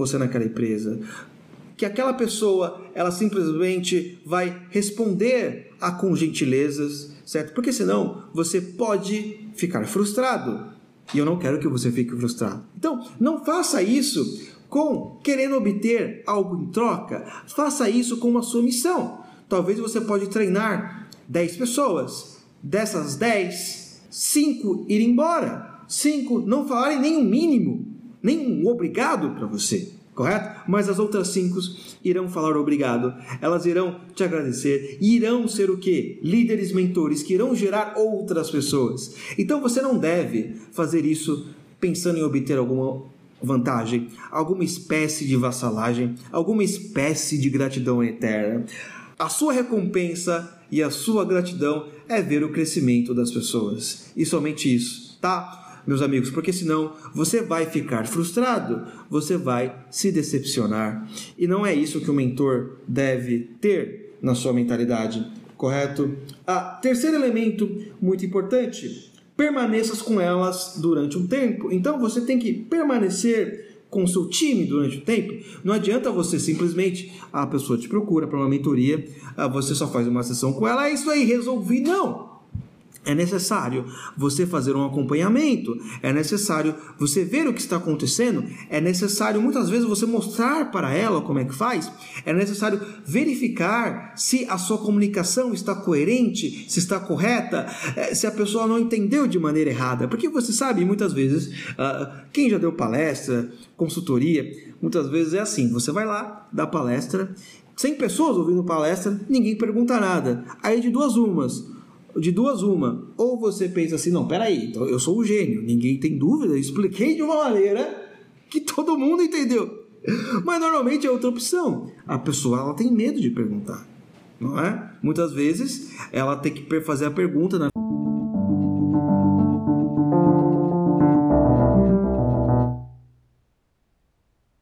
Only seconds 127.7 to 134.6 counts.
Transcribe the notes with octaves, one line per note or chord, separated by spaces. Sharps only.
A3
D3
A3
A3
G2
D3
G2
D3
D3
G2
D3
A3
A3
D3
D3
D3
F3
D3
F3
F3
F3
D3
D3
D3
C2
B2
C2
G3
G3
C2
B2
C2
B2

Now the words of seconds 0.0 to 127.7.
você naquela empresa que aquela pessoa ela simplesmente vai responder a com gentilezas, certo? Porque senão você pode ficar frustrado. E eu não quero que você fique frustrado. Então, não faça isso com querendo obter algo em troca. Faça isso com a sua missão. Talvez você pode treinar 10 pessoas. Dessas 10, 5 ir embora. 5 não falarem nem um mínimo, nem um obrigado para você correto? Mas as outras cinco irão falar obrigado, elas irão te agradecer e irão ser o que? Líderes mentores que irão gerar outras pessoas. Então você não deve fazer isso pensando em obter alguma vantagem, alguma espécie de vassalagem, alguma espécie de gratidão eterna. A sua recompensa e a sua gratidão é ver o crescimento das pessoas. E somente isso, tá? Meus amigos, porque senão você vai ficar frustrado, você vai se decepcionar. E não é isso que o mentor deve ter na sua mentalidade, correto? Ah, terceiro elemento muito importante: permaneças com elas durante um tempo. Então você tem que permanecer com o seu time durante o tempo. Não adianta você simplesmente a pessoa te procura para uma mentoria, ah, você só faz uma sessão com ela, é isso aí, resolvi. Não. É necessário você fazer um acompanhamento, é necessário você ver o que está acontecendo, é necessário muitas vezes você mostrar para ela como é que faz, é necessário verificar se a sua comunicação está coerente, se está correta, eh, se a pessoa não entendeu de maneira errada. Porque você sabe, muitas vezes, ah, quem já deu palestra, consultoria, muitas vezes é assim: você vai lá, dá palestra, 100 pessoas ouvindo palestra, ninguém pergunta nada. Aí de duas umas de duas uma. Ou você pensa assim, não, peraí, então eu sou o gênio, ninguém tem dúvida, expliquei de uma maneira que todo mundo entendeu. Mas normalmente é outra opção. A pessoa ela tem medo de perguntar não é? Muitas vezes ela tem que fazer a pergunta na